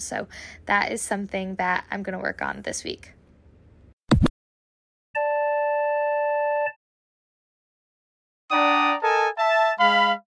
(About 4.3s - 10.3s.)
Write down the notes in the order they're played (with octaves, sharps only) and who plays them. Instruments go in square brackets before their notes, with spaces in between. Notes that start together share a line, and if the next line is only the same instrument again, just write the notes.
[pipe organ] D5 A5
[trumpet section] D4 D5 F#5 G5 A#5 D#6
A4 A#4 D#5 G#5 A5
E5 A5
G#3 F5 B5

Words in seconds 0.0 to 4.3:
So that is something that I'm going to work on this week.